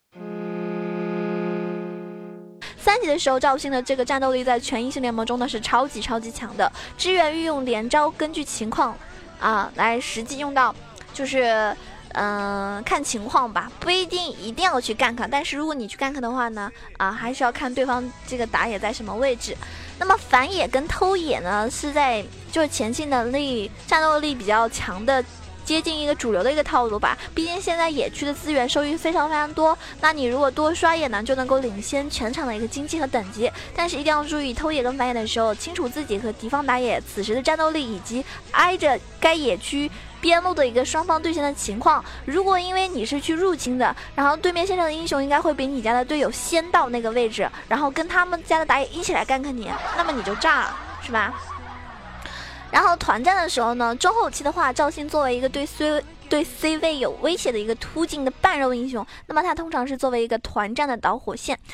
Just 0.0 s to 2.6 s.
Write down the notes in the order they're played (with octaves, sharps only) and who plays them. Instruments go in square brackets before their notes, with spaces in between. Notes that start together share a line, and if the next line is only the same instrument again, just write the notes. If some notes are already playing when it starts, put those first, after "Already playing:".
[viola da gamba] F3 G#3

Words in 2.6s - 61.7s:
三级的时候，赵信的这个战斗力在全英雄联盟中呢是超级超级强的，支援运用连招，根据情况。啊，来实际用到，就是，嗯，看情况吧，不一定一定要去 gank，但是如果你去 gank 的话呢，啊，还是要看对方这个打野在什么位置。那么反野跟偷野呢，是在就是前期能力、战斗力比较强的。接近一个主流的一个套路吧，毕竟现在野区的资源收益非常非常多，那你如果多刷野呢，就能够领先全场的一个经济和等级。但是一定要注意偷野跟反野的时候，清楚自己和敌方打野此时的战斗力，以及挨着该野区边路的一个双方对线的情况。如果因为你是去入侵的，然后对面线上的英雄应该会比你家的队友先到那个位置，然后跟他们家的打野一起来 gank 你，那么你就炸了，是吧？然后团战的时候呢，中后期的话，赵信作为一个对 C 对 C 位有威胁的一个突进的半肉英雄，那么他通常是作为一个团战的导火线，